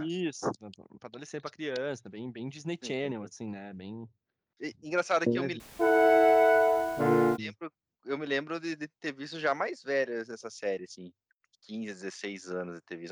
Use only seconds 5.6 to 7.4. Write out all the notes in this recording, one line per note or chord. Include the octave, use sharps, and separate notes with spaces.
E4 A4 F#5
A#2 D3 F4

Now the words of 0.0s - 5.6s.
Isso, pra pra adolescente, pra criança, bem, bem Disney Channel, assim, né? Bem. E- engraçado é que eu me Uhum.